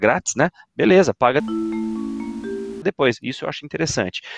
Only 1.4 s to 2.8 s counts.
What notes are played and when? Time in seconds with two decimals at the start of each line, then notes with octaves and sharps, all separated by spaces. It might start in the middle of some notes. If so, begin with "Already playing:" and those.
Already playing: A3
1.48 E4
1.72 A3
1.96 C#4
2.20 A#3
2.44 G4